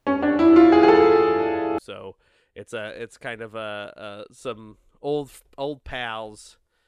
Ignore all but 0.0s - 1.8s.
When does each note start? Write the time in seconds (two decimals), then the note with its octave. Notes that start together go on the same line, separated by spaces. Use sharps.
0.07 C#4
0.22 D4
0.39 E4
0.56 F4
0.72 G#4
0.83 G#4
0.88 A4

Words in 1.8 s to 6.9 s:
So it's a it's kind of a, a some old old pals.